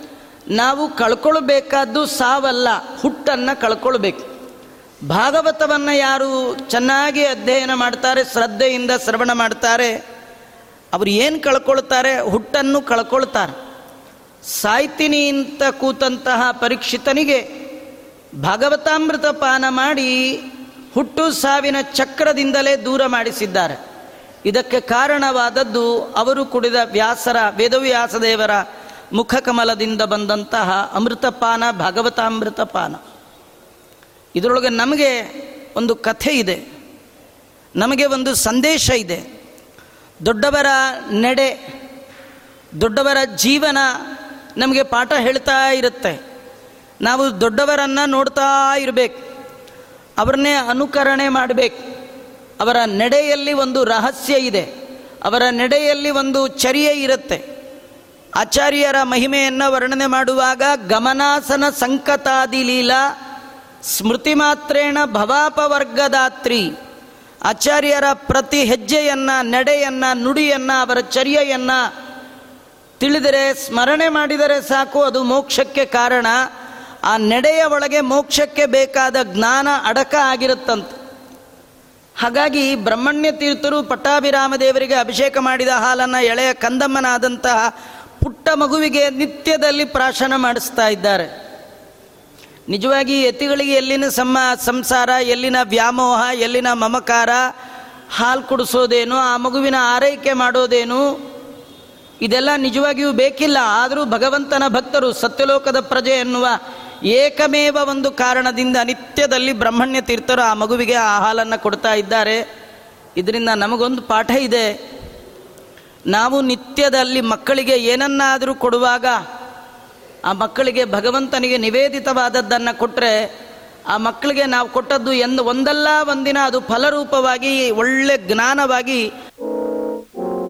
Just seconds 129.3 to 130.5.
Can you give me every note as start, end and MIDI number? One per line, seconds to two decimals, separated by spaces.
129.40 129.97 57
129.40 129.97 61
129.40 129.97 63
129.40 129.97 70
129.40 129.97 71
130.15 130.44 54
130.15 130.44 58
130.15 130.44 60
130.15 130.44 65
130.15 130.44 67
130.15 130.44 68